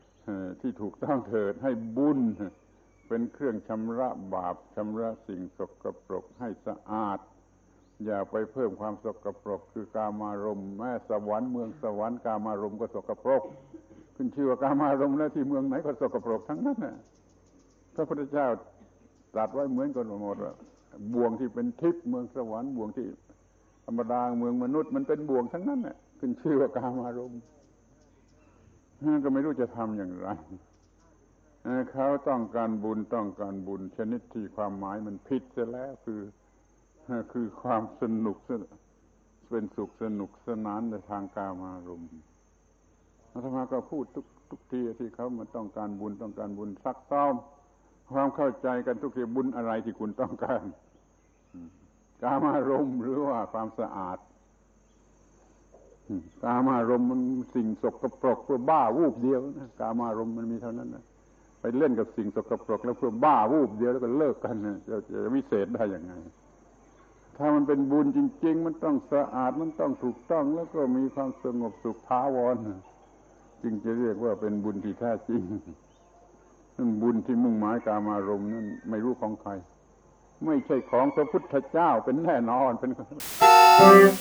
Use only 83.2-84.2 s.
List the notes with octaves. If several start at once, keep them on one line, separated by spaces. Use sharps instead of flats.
F#4 G4 A#4 F5 A5 E6
F#3 G3 C4 G4 D5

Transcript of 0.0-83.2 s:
ที่ถูกต้องเถิดให้บุญเป็นเครื่องชำระบาปชำระสิ่งสกปรกให้สะอาดอย่าไปเพิ่มความสกปรกคือกามารมณ์แม้สวรรค์เมืองสวรรค์กามารมณ์ก็สกปรกขึ้นชื่อว่ากามารมแล้วที่เมืองไหนก็สกปรกทั้งนั้นนะพระพุทธเจ้าตรัสไว้เหมือนกันหมดว่าบ่วงที่เป็นทิพย์เมืองสวรรค์บ่วงที่ธรรมดาเมืองมนุษย์มันเป็นบ่วงทั้งนั้นน่ะขึ้นชื่อว่ากามารมก็ไม่รู้จะทำอย่างไรเขาต้องการบุญต้องการบุญ ชนิดที่ความหมายมันผิดเสียแล้วคือคือความสนุกเป็นสุขสนุกสนานในทางกามารมณ์อาตมาก็พูดทุกทุกทีที่เขามาต้องการบุญต้องการบุญซักซ้อมความเข้าใจกันทุกทีบุญอะไรที่คุณต้องการกามารมณ์หรือว่าความสะอาดกามารมมันสิ่งสกปรกเพื่อบ้าวูบเดียวนะกามารมมันมีเท่านั้นนะไปเล่นกับสิ่งสกปรกแล้วเพื่อบ้าวูบเดียวแล้วก็เลิกกันนะจะจะวิเศษได้ยังไงถ้ามันเป็นบุญจริง ๆ มันต้องสะอาดมันต้องถูกต้องแล้วก็มีความสงบสุขท้าวรจึงจะเรียกว่าเป็นบุญที่แท้จริงนั่นบุญที่มุ่งหมายกามารมณ์นั้นไม่รู้ของใครไม่ใช่ของพระพุทธเจ้าเป็นแน่นอนเป็น